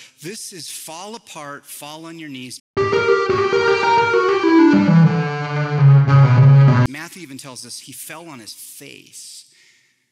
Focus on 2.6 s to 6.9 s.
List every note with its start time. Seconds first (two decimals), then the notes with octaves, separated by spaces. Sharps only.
2.77 G4
2.93 A#4
3.08 G4
3.30 F#4
3.38 G4
3.52 A#4
3.68 G4
3.83 A#4
3.98 A#4
4.13 F#4
4.29 G4
4.43 E4
4.59 D4
4.73 G3
4.87 E3
5.03 D3
5.78 C#3
6.08 C#3
6.23 B2
6.38 C#3
6.68 B2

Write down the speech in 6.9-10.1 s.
Matthew even tells us he fell on his face